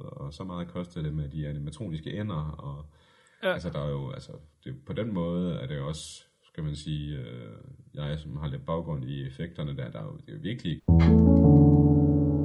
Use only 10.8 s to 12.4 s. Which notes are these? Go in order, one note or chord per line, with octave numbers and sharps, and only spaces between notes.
E2
A3
C#4
D3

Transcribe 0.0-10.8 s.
og så meget kostede det med de animatroniske ender, og Ja. altså der er jo, altså det, på den måde er det også, skal man sige, øh, jeg som har lidt baggrund i effekterne der, der er jo, det er jo virkelig